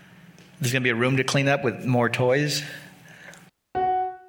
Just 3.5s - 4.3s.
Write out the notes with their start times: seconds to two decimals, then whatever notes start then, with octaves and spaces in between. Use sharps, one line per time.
3.75 F#4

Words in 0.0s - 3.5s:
There's going to be a room to clean up with more toys.